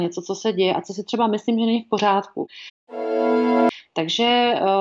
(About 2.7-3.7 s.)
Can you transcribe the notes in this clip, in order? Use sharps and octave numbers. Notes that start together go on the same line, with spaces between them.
B3 E4 A4 C#5 F5